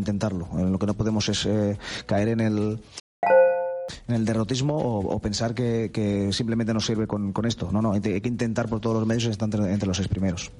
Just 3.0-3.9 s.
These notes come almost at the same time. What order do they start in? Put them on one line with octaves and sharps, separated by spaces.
F5 A5 C5